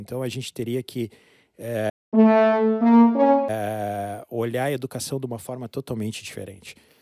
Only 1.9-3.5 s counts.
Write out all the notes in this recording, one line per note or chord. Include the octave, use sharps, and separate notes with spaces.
A3
A#3
C#4